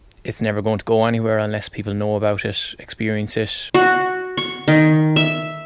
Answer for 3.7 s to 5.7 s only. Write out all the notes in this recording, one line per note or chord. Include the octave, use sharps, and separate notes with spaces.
F#4
C#6
D#3
E5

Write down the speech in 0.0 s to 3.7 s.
it's never going to go anywhere unless people know about it, experience it,